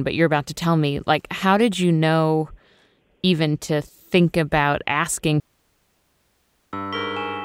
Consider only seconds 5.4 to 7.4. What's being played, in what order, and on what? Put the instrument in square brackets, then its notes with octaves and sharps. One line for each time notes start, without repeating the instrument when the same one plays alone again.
[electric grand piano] G2 [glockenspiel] E6
[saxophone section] G#2 A#4 [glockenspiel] C#6 B6 G7
[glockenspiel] G#5 C#6 E7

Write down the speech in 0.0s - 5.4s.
but you're about to tell me, like, how did you know even to think about asking